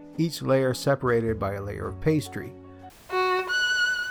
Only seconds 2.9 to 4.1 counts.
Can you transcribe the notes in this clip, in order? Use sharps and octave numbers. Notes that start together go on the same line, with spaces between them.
F#4
F#6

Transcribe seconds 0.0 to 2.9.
each layer separated by a layer of pastry.